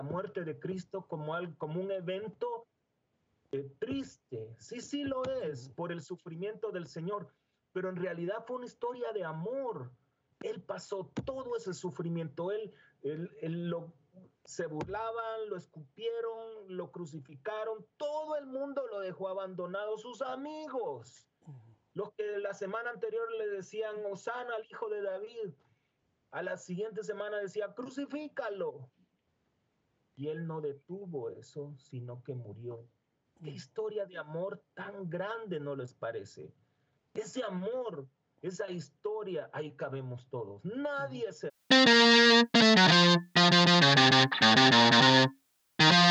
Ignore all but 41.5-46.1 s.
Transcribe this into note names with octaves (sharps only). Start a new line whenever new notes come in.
C4
A#3
A#3
A3
F#3
D#3
F3
F3
F3
F3
C#3
C3
C3
A2
C3
A#2
A#2
C3
D#3
F3